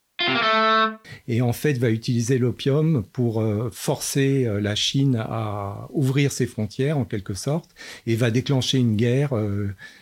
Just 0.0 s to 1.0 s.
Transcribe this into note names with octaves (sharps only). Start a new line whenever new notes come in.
F4
C3
A#3
A3